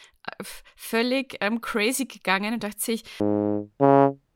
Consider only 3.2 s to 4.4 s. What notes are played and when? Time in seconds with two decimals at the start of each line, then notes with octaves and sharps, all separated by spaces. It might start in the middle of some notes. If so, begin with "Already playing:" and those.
Already playing: G#2
3.81 C#3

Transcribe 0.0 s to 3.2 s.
äh, völlig ähm, crazy gegangen und dachte sich,